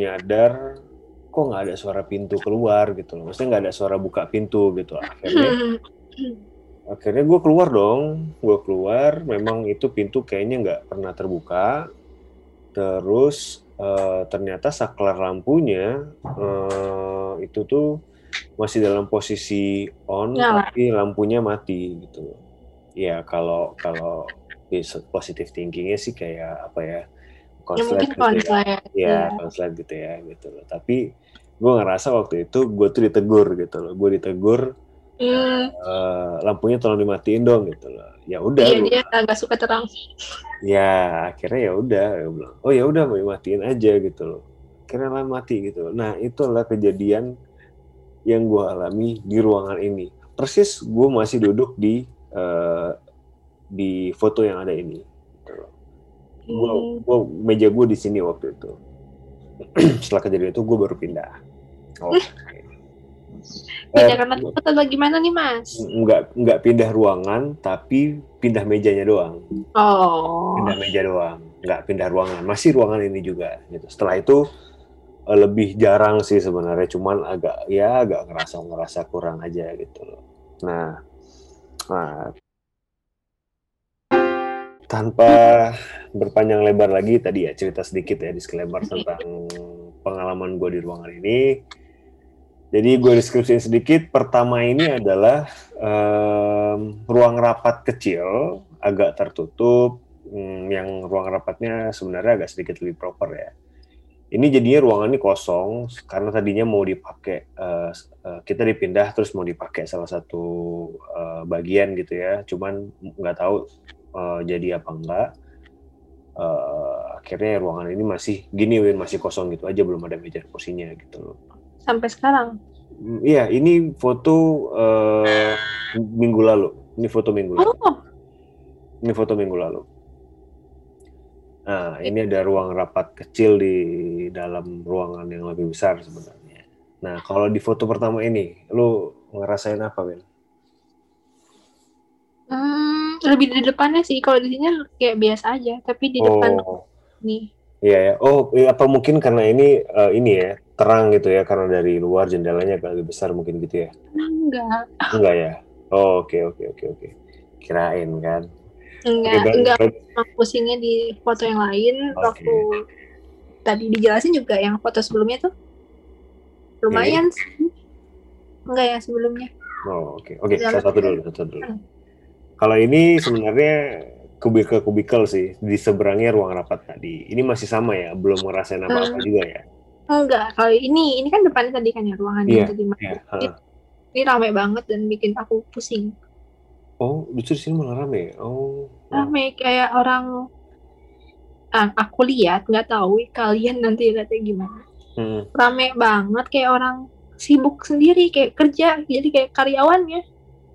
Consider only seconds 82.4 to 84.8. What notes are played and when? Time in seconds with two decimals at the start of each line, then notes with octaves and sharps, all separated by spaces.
84.11 C4 F4 G4